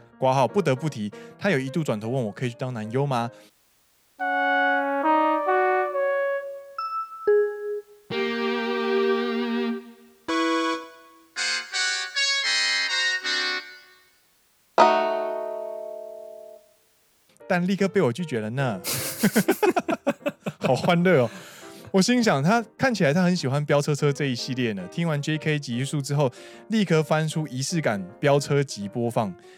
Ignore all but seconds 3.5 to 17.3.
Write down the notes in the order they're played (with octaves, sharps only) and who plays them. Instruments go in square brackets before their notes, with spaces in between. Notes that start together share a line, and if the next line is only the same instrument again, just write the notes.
[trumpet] C#4 [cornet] F#5
[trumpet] D#4 [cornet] D5
[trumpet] F#4
C#5
[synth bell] E6
G#4
[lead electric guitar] A#3 [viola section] G4
[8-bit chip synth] E4 B4 C#6
[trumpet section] A#3 F4 G#4 C5 F#5
F#4 G4 C#5 F#5
C#5
C#4 A4 D#5 G5 B5 C6
F#4 C5 A#5
G3 C4 D4 F#4
[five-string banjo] A3 D#4 F#4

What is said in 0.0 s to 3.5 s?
挂号，不得不提，他有一度转头问我可以去当男优吗？